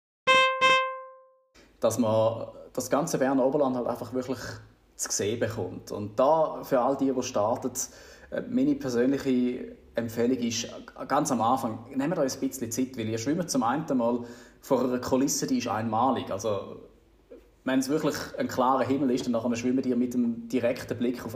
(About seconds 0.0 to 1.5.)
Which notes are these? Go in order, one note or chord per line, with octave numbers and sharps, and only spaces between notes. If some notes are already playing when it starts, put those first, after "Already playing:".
C5
C5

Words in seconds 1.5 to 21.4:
dass man das ganze Berner Oberland halt einfach wirklich zu sehen bekommt. Und da für all die, die starten, äh, meine persönliche Empfehlung ist, ganz am Anfang, nehmt euch ein bisschen Zeit, weil ihr schwimmt zum einen mal vor einer Kulisse, die ist einmalig. Also, wenn es wirklich ein klarer Himmel ist, dann schwimmt ihr mit einem direkten Blick auf